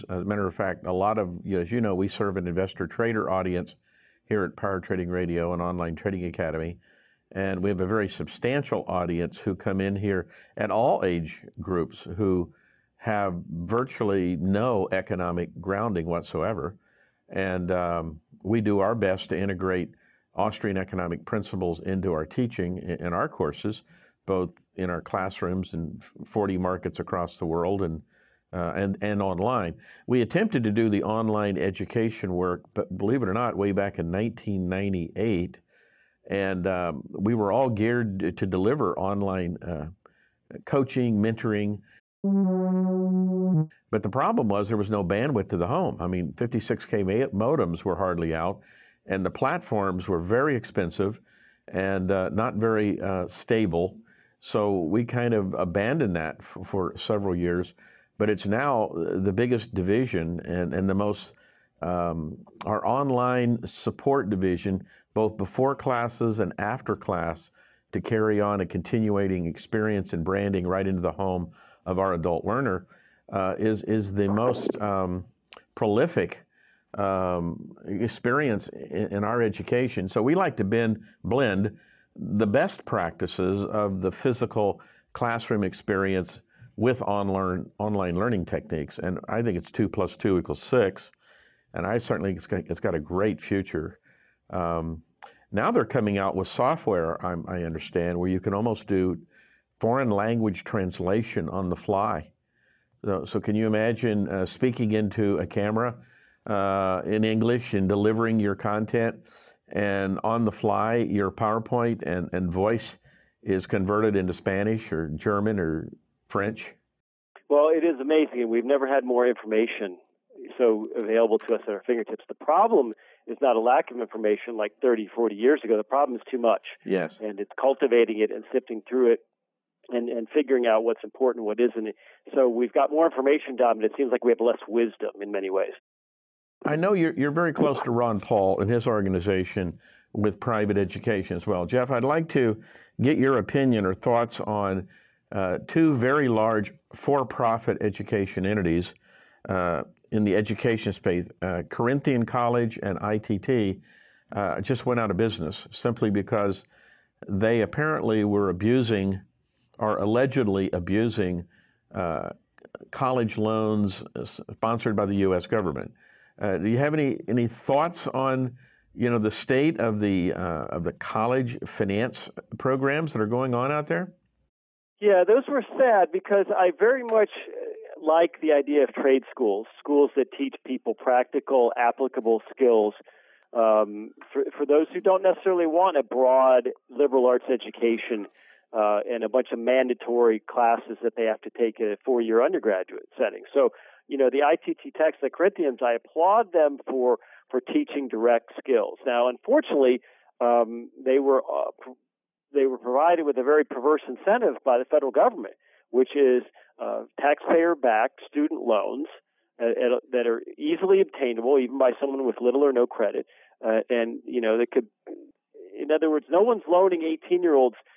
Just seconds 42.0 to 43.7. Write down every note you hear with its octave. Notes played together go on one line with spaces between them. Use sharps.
G3
F#3
D#3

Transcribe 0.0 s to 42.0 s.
As a matter of fact, a lot of, you know, as you know, we serve an investor trader audience here at Power Trading Radio and Online Trading Academy. And we have a very substantial audience who come in here at all age groups who have virtually no economic grounding whatsoever. And um, we do our best to integrate Austrian economic principles into our teaching in our courses, both in our classrooms in 40 markets across the world and uh, and and online. We attempted to do the online education work, but believe it or not, way back in 1998, and um, we were all geared to deliver online uh, coaching, mentoring.